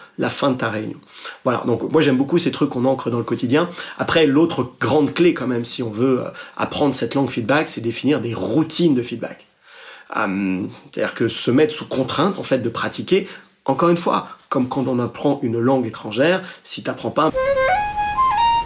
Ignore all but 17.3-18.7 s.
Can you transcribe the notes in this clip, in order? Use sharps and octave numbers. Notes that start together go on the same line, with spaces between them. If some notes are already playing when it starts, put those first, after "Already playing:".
C5
C#5
C5
F#5
G#5
G#5
C6
G#5
A#5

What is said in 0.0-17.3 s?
la fin de ta réunion. Voilà, donc moi j'aime beaucoup ces trucs qu'on ancre dans le quotidien. Après, l'autre grande clé quand même, si on veut euh, apprendre cette langue feedback, c'est définir des routines de feedback. C'est-à-dire que se mettre sous contrainte, en fait, de pratiquer, encore une fois, comme quand on apprend une langue étrangère, si tu n'apprends pas un